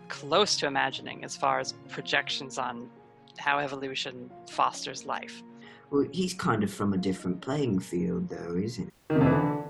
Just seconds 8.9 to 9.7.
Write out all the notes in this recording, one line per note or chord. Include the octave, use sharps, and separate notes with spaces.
D#3
C3
F2
E3
D3